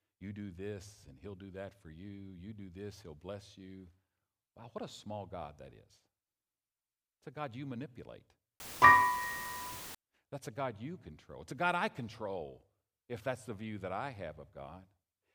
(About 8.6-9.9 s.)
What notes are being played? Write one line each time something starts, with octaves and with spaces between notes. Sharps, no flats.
B5 C#6 D6 A#6